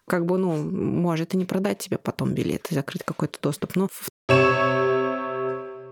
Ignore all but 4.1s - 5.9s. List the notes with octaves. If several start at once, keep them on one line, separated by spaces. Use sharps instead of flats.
C3 C#5 E7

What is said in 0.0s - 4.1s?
Как бы, ну, может не продать тебе потом билет и закрыть какой-то доступ, но в